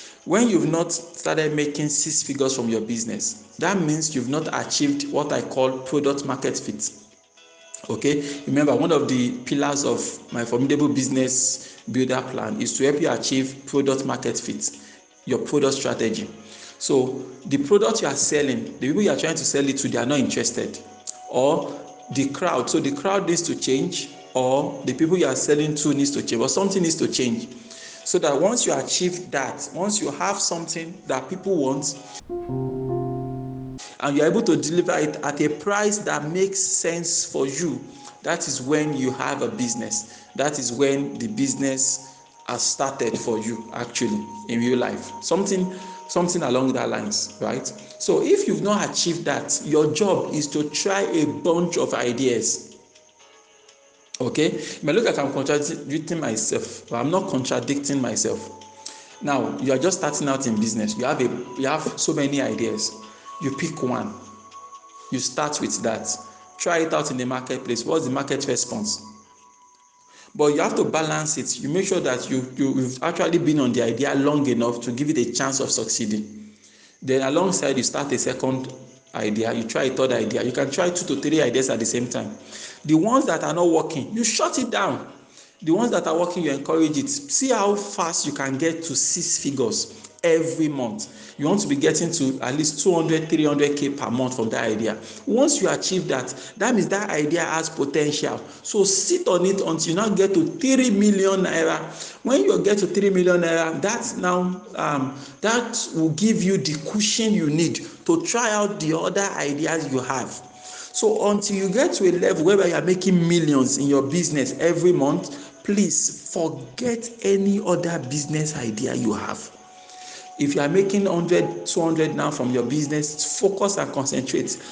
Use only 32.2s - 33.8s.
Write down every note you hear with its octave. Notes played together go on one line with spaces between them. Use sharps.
F4
C3
C3
F4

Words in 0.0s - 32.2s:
When you've not started making six figures from your business that means you've not achieved what i call product market fit. Okay? Remember one of the pillars of my formidable business builder plan is to help you achieve product market fit your product strategy. So the product you are selling the people you are trying to sell it to they are not interested. Or the crowd so the crowd needs to change or the people you are selling to needs to change or something needs to change. So that once you achieve that once you have something that people want